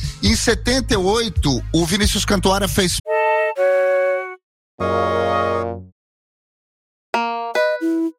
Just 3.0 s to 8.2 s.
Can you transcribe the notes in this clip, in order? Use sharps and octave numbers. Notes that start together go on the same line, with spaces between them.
A4 D#5 A5
F#4 C#5
F#2 A#2 G#4 A#4 C#5 D#5 F5 C#6
A#3
B4 D#5
E4